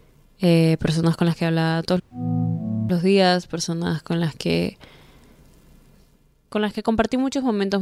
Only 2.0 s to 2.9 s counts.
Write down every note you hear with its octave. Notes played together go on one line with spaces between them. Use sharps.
A2 E3 B3
A2 F#3 A3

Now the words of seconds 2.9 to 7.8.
los días, personas con las que con las que compartí muchos momentos